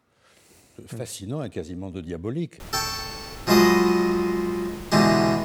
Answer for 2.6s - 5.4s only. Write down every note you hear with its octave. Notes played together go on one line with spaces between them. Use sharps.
A4 G5 C#6
F3 F#3 G#3 G#4 B4 D#5
B2 D3 E3 G#3 G4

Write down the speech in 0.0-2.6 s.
de, fascinant et quasiment de diabolique.